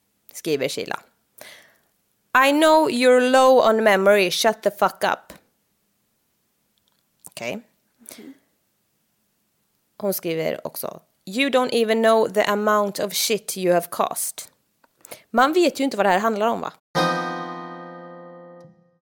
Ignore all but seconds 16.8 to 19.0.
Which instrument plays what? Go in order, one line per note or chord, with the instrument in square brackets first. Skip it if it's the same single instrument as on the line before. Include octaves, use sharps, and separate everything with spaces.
[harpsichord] F3 B3 C4 D#4 C5 D#6